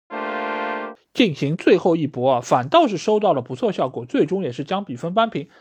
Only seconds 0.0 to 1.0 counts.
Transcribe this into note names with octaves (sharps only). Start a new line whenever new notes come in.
A3 A#3 D4 F4 G4 C5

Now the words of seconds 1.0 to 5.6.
进行最后一搏啊，反倒是收到了不错效果，最终也是将比分扳平。